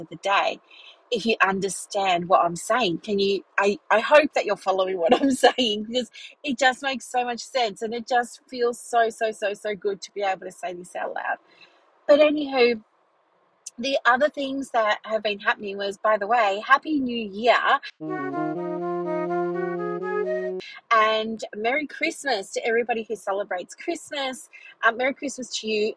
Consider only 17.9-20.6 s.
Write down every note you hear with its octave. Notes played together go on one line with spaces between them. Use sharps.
D#3
F#4
C#3
F4
D#3
F3 D#4
F4
D#4
F4
F#4
G#4
F#3 G#4
D#5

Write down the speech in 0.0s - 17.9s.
of the day. If you understand what I'm saying, can you? I, I hope that you're following what I'm saying because it just makes so much sense and it just feels so, so, so, so good to be able to say this out loud. But anywho, the other things that have been happening was, by the way, Happy New Year